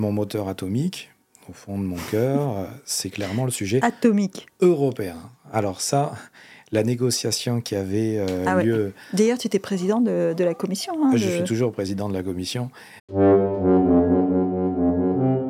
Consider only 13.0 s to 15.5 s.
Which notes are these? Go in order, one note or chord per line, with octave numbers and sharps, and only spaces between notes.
G2
F#2
F2
F#2
F#2
F#2
F2
F#2
C3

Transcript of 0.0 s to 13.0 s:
mon moteur atomique, au fond de mon cœur, c'est clairement le sujet Atomique. européen. Alors ça, la négociation qui avait euh, Ah ouais. lieu D'ailleurs, tu étais président de, de la commission. hein, je de- suis toujours président de la commission